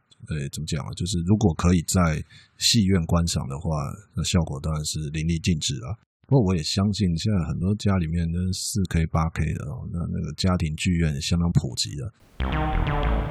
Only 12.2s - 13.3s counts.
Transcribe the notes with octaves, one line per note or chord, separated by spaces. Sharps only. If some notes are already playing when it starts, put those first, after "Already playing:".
C2
D#3
E1
D3
A1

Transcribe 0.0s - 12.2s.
诶，怎么讲啊？就是如果可以在戏院观赏的话，那效果当然是淋漓尽致啊。不过我也相信，现在很多家里面都是四 K、八 K 的哦，那那个家庭剧院相当普及的，